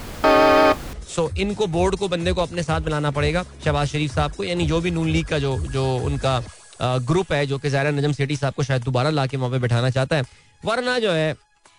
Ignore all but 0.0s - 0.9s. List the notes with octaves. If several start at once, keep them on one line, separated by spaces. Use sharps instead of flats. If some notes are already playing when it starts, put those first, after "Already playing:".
C#4 D#4 G4 A4 D#5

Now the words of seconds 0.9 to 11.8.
सो इनको बोर्ड को, बंदे को अपने साथ मिलाना पड़ेगा, शहबाज शरीफ साहब को, यानी जो भी नून लीग का जो जो उनका ग्रुप है, जो कि जायरा नजम सेठी साहब को शायद दोबारा ला के वहाँ पे बैठाना चाहता है। वरना जो है,